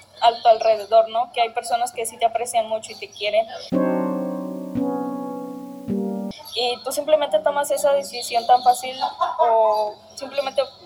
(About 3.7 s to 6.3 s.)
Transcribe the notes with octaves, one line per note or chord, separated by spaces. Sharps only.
F#3 C4 D4 D#4 C5 C#5
B3 C#4
G3 A#3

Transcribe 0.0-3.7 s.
a tu alrededor, ¿no? Que hay personas que sí te aprecian mucho y te quieren